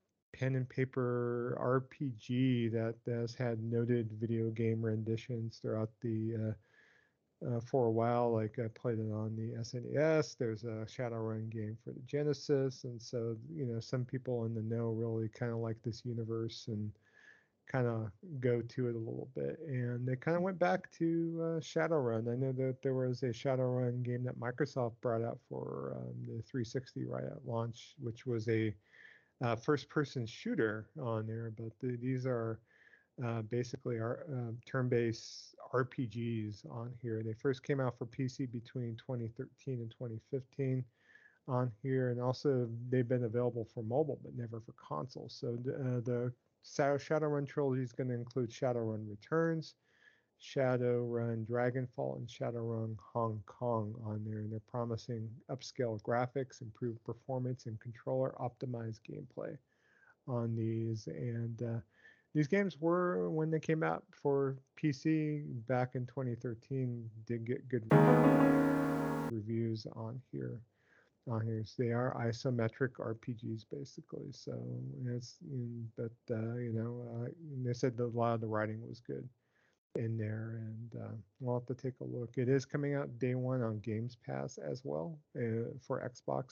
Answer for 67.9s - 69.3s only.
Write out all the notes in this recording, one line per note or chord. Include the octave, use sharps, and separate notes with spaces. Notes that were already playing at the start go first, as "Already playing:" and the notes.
D#2 D#3 G#3
B3
C#4
C#4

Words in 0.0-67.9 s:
pen and paper RPG that has had noted video game renditions throughout the uh, for a while. Like I played it on the SNES. There's a Shadowrun game for the Genesis, and so you know some people in the know really kind of like this universe and kind of go to it a little bit. And they kind of went back to uh, Shadowrun. I know that there was a Shadowrun game that Microsoft brought out for um, the 360 right at launch, which was a uh, first-person shooter on there. But the, these are uh, basically our uh, turn-based RPGs on here. They first came out for PC between 2013 and 2015 on here, and also they've been available for mobile but never for console. So uh, the Shadowrun trilogy is going to include Shadowrun Returns, Shadowrun Dragonfall, and Shadowrun Hong Kong on there, and they're promising upscale graphics, improved performance, and controller optimized gameplay on these. And uh, these games were when they came out for PC back in 2013 did get good